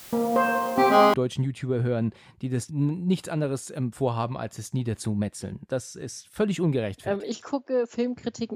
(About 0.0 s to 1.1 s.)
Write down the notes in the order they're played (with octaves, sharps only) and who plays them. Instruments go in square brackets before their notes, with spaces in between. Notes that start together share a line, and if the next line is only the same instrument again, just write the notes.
[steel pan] A#3
C5
[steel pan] C4 [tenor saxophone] G4
[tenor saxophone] G#3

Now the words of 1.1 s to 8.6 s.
deutschen YouTuber hören, die das nichts anderes ähm, vorhaben, als es niederzumetzeln. Das ist völlig ungerechtfertigt. Ähm, ich gucke Filmkritiken